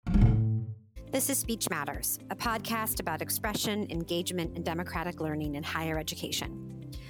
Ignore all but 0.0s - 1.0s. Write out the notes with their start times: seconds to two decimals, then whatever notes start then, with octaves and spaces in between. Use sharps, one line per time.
0.07 F3
0.14 G3
0.21 A2